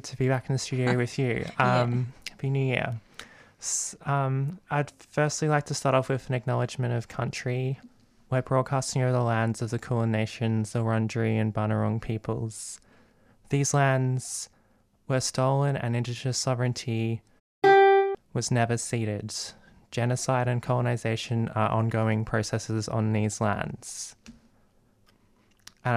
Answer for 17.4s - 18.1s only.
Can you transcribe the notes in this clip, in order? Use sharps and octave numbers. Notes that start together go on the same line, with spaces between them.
G4